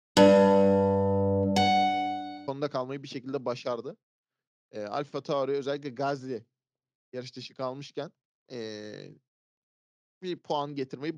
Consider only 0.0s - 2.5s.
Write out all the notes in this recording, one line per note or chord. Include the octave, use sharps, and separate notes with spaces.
G2
F#5